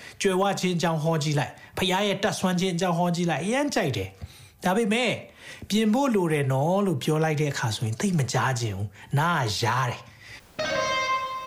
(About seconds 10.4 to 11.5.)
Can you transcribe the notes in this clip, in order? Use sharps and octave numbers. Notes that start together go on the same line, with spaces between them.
D#5
D#4
C#5
C5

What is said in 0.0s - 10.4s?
ကြွယ်ဝချင်းအကြောင်းဟောကြည့်လိုက်ဖခင်ရဲ့တတ်ဆွမ်းခြင်းအကြောင်းဟောကြည့်လိုက်အရင်ကြိုက်တယ်ဒါပေမဲ့ပြင်ဖို့လိုတယ်နော်လို့ပြောလိုက်တဲ့အခါဆိုရင်သိမကြားခြင်းဘူးနားရားတယ်